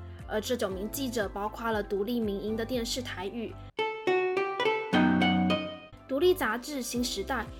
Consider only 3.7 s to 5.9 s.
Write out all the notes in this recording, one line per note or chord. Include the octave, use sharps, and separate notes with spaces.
A4
F#4
G4
B4
A4
F#2 F#3 B3 D#4 G5
F#5
D#5